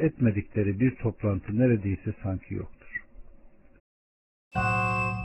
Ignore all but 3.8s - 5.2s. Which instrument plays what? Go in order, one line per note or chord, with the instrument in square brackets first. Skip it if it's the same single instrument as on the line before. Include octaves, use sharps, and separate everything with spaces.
[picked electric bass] B1 A2 F#3 [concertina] F#4 C5 [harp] F#5 D#6 [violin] E7